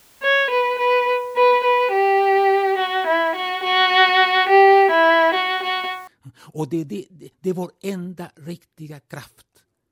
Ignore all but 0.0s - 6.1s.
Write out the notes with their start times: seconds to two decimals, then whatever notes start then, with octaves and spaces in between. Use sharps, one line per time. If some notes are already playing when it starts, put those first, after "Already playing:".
0.23 C#5
0.50 B4
0.79 B4
1.36 B4
1.64 B4
1.92 G4
2.78 F#4
3.07 E4
3.35 F#4
3.63 F#4
4.49 G4
4.91 E4
5.34 F#4
5.62 F#4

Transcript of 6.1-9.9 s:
Och det, det, det är vår enda riktiga kraft